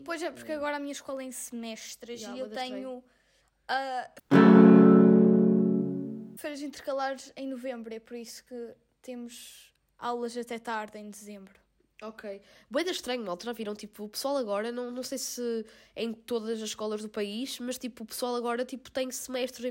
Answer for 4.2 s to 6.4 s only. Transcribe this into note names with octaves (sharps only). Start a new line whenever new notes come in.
C#3 F#3 A3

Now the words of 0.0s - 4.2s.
Pois é, porque agora a minha escola é em semestres Já, e eu tenho uh,